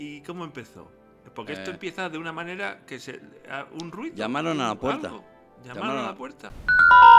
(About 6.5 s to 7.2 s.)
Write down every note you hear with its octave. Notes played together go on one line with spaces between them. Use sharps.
F#6
F6
B5
A#5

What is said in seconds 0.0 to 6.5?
¿Y cómo empezó? Porque esto Eh. empieza de una manera que se... ¿Un ruido? Llamaron a la puerta. algo. Llamaron a la puerta.